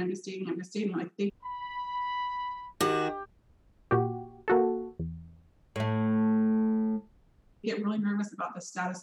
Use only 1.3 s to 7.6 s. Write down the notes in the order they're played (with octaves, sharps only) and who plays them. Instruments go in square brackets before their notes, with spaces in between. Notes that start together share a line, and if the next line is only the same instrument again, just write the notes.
[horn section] B5
[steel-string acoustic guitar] D#3 F#4 [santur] G4
[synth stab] A#2 F#4 G4
A#3 F#4 A4
E2
[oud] A2 A3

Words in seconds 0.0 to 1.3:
I'm just dating. I'm just dating." Like they